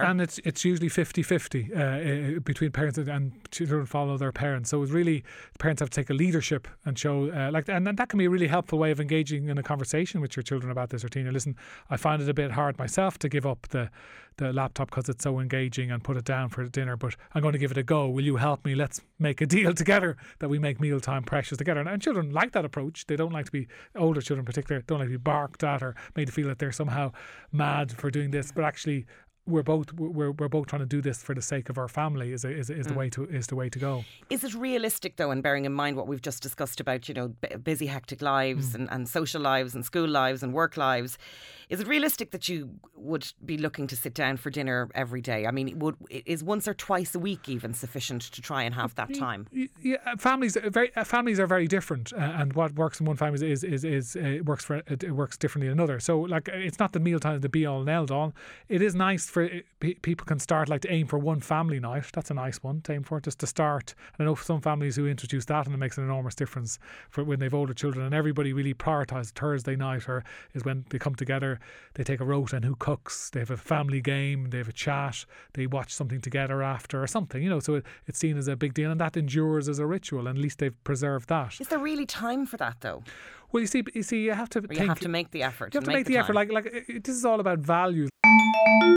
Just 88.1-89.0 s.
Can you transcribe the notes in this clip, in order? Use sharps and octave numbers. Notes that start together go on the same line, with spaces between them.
A3
A5
E5
A3
F4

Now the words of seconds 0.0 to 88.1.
And it's it's usually 50-50 uh, uh, between parents and- and children follow their parents. So it's really parents have to take a leadership and show uh, like and that can be a really helpful way of engaging in a conversation with your children about this or teen. Listen, I find it a bit hard myself to give up the the laptop because it's so engaging and put it down for dinner, but I'm going to give it a go. Will you help me? Let's make a deal together that we make mealtime precious together. And, and children like that approach. They don't like to be older children, in particular, don't like to be barked at or made to feel that they're somehow mad for doing this. But actually, we're both we're, we're both trying to do this for the sake of our family. Is is, is the way to is the way to go. Is it realistic, though, and bearing in mind what we've just discussed about, you know, b- busy, hectic lives and, and social lives and school lives and work lives, is it realistic that you would be looking to sit down for dinner every day? I mean, would is once or twice a week even sufficient to try and have that time? Yeah, families are very uh, families are very different, uh, and what works in one family is is is uh, works for it, works differently in another. So like uh, it's not the mealtime the be all and end all. It is nice for uh, pe- people can start like to aim for one family night. That's a nice one to aim for just to start. And I know for some families who introduce that and it makes an enormous difference for when they've older children and everybody really prioritises Thursday night or is when they come together. They take a rota and who cooks. They have a family game. They have a chat. They watch something together after or something. You know, so it, it's seen as a big deal and that endures as a ritual. And at least they've preserved that. Is there really time for that, though? Well, you see, you see, you have to think. you have to make the effort. You have to and make, the, effort. Like, like it, this is all about values.